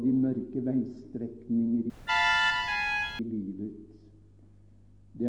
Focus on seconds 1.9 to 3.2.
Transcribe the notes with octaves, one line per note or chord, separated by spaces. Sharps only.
F5 A5 B5
G#5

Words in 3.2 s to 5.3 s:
i livet. Det